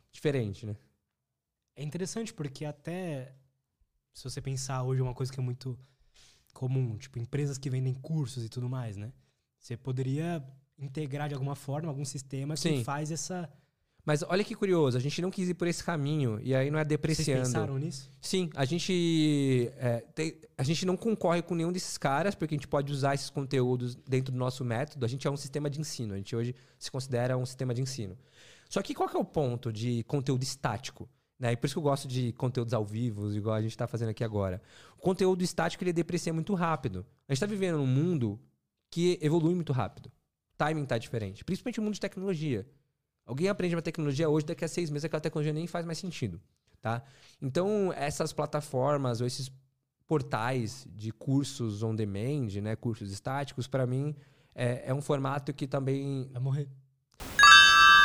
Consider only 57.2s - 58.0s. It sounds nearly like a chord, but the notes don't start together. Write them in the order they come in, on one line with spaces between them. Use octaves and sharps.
G#6 D6 E6 G6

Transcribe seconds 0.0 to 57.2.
Diferente, né? É interessante porque até se você pensar hoje é uma coisa que é muito comum, tipo empresas que vendem cursos e tudo mais, né? Você poderia integrar de alguma forma algum sistema que Sim. faz essa. Mas olha que curioso, a gente não quis ir por esse caminho e aí não é Vocês depreciando. pensaram nisso? Sim, a gente, é, tem- a gente não concorre com nenhum desses caras, porque a gente pode usar esses conteúdos dentro do nosso método. A gente é um sistema de ensino, a gente hoje se considera um sistema de ensino. Só que qual que é o ponto de conteúdo estático? Né? E por isso que eu gosto de conteúdos ao vivo, igual a gente está fazendo aqui agora. O conteúdo estático ele deprecia muito rápido. A gente está vivendo num mundo que evolui muito rápido. O timing está diferente, principalmente no mundo de tecnologia. Alguém aprende uma tecnologia hoje, daqui a seis meses aquela tecnologia nem faz mais sentido. Tá? Então, essas plataformas ou esses portais de cursos on demand, né, cursos estáticos, para mim é, é um formato que também Vai morrer.